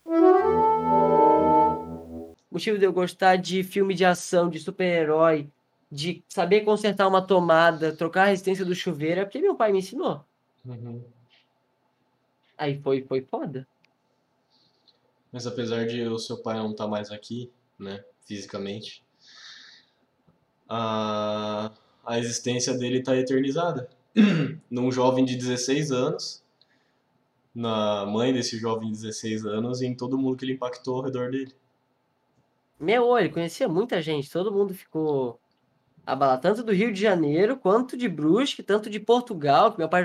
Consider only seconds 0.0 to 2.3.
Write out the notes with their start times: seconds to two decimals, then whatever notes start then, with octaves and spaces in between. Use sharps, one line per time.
0.08 E4
0.19 F#4
0.30 G4
0.40 E2 A4
0.63 E2
0.86 G3
1.08 D#3
1.31 E2
1.54 E2
1.76 E2
1.99 E2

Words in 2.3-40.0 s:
o motivo de eu gostar de filme de ação, de super-herói, de saber consertar uma tomada, trocar a resistência do chuveiro, é porque meu pai me ensinou. Uhum. Aí foi, foi foda. Mas apesar de o seu pai não estar mais aqui, né, fisicamente, a, a existência dele está eternizada. Num jovem de 16 anos, na mãe desse jovem de 16 anos e em todo mundo que ele impactou ao redor dele. Meu, ele conhecia muita gente, todo mundo ficou abalado, tanto do Rio de Janeiro, quanto de Brusque, tanto de Portugal, que meu pai